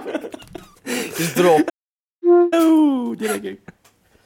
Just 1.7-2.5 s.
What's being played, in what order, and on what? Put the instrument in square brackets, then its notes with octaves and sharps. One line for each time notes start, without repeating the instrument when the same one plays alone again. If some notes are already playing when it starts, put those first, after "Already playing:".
[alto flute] F4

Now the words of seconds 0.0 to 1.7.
És drop.